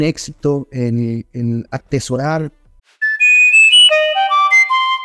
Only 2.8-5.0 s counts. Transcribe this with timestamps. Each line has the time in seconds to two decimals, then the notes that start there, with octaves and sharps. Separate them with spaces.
3.02 A6
3.20 D#7
3.52 E7
3.72 F#7
3.90 D#5
4.15 G5
4.30 D6
4.51 C7
4.70 C6